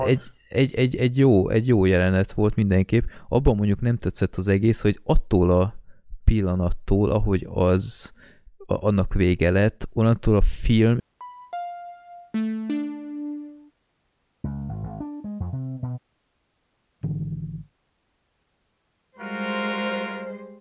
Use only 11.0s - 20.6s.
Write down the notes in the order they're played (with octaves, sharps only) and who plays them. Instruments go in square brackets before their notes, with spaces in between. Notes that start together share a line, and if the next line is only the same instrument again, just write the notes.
[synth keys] B5
F5
A3
D4
[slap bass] C#2
G#1
G#1
D4
G#3
F2
C3
B2
[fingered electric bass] G#1 G#2 D3 E3
[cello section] G3 G#3 C5 [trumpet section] F4 F#4 A#4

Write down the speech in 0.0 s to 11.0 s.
hat. egy, egy, egy, egy, jó, egy jó jelenet volt mindenképp. Abban mondjuk nem tetszett az egész, hogy attól a pillanattól, ahogy az a, annak vége lett, onnantól a film